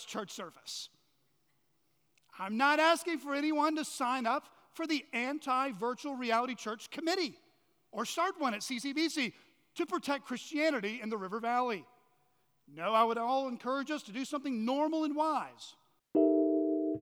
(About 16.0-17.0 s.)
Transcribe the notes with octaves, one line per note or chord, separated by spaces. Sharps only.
D#4 G4 A4 A#4 E5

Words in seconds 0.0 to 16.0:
church service. I'm not asking for anyone to sign up for the anti virtual reality church committee or start one at CCBC to protect Christianity in the River Valley. No, I would all encourage us to do something normal and wise.